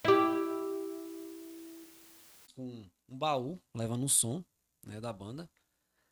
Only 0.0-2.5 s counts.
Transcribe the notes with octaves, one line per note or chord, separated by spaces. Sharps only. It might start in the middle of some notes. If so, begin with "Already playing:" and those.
E4 G4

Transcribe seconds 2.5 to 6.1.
com um baú levando o som né, da banda.